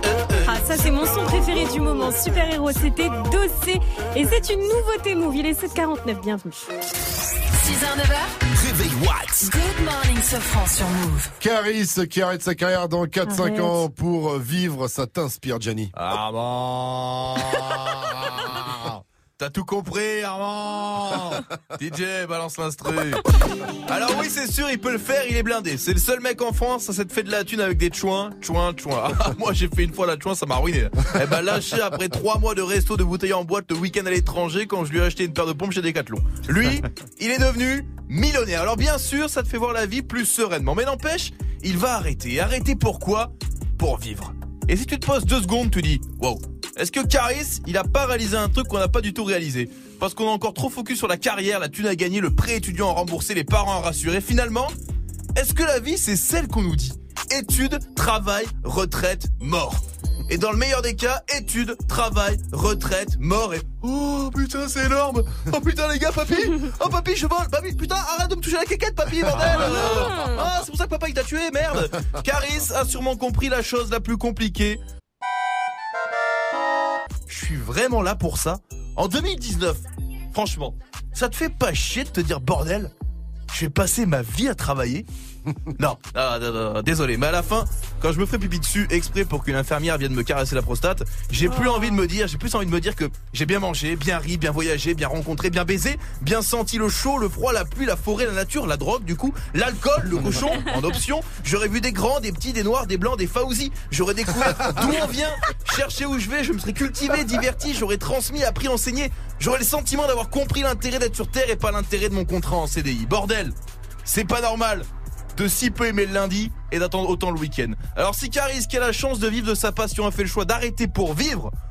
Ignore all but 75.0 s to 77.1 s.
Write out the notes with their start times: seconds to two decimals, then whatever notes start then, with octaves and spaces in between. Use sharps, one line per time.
75.22 F#5 G5 B5
75.77 A5
75.94 A#4 C5 E5 F5
76.11 A#4 D5 E5 F5
76.52 C#4 E4 D#5 A#5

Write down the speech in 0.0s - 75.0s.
Ah, ça, c'est mon son préféré du moment. Super héros, c'était Dossé. Et c'est une nouveauté move. Il est 7,49. Bienvenue. 6h-9h. Réveil Good morning, Sofran sur Move. Caris qui arrête sa carrière dans 4-5 ans pour vivre, ça t'inspire, Gianni. Ah bon? T'as tout compris, Armand DJ, balance l'instru. Alors oui, c'est sûr, il peut le faire, il est blindé. C'est le seul mec en France, ça s'est fait de la thune avec des chouins, chouins, chouins. Ah, moi, j'ai fait une fois la chouin, ça m'a ruiné. Eh ben, lâché après trois mois de resto de bouteilles en boîte le week-end à l'étranger quand je lui ai acheté une paire de pompes chez Decathlon. Lui, il est devenu millionnaire. Alors bien sûr, ça te fait voir la vie plus sereinement. Mais n'empêche, il va arrêter. Arrêter pourquoi? Pour vivre. Et si tu te poses deux secondes, tu dis, wow, est-ce que Caris, il a pas réalisé un truc qu'on n'a pas du tout réalisé? Parce qu'on est encore trop focus sur la carrière, la thune à gagner, le prêt étudiant à rembourser, les parents à rassurer. Finalement, est-ce que la vie, c'est celle qu'on nous dit? Études, travail, retraite, mort. Et dans le meilleur des cas, études, travail, retraite, mort et... Oh putain, c'est énorme Oh putain les gars, papy Oh papy, je vole Papy, putain, arrête de me toucher la quéquette, papy, bordel Ah, c'est pour ça que papa il t'a tué, merde Caris a sûrement compris la chose la plus compliquée.